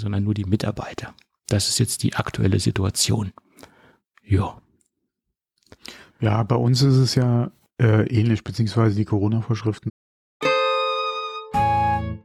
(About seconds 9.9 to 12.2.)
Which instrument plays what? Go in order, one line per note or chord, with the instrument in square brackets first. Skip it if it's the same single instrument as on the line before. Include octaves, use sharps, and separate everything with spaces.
[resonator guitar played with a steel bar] A4 C5 [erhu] D#6
[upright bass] E2 A2 [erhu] C#5 [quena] G#5